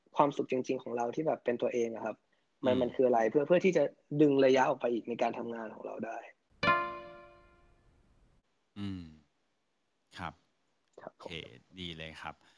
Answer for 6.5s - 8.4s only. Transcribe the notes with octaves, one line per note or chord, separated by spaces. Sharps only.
F4 D5